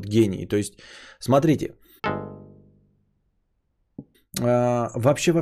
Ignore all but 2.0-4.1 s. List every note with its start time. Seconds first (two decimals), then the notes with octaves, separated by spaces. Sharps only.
2.04 G1 G#3 A4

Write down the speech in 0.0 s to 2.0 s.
гений. То есть, смотрите,